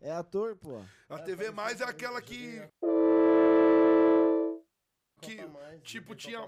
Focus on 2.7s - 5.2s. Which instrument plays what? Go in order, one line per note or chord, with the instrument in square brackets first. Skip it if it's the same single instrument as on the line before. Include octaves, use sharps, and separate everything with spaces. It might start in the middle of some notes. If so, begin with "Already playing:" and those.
[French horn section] E4 A4 C5 D5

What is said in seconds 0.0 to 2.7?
É ator, pô. A TV Mais é aquela que.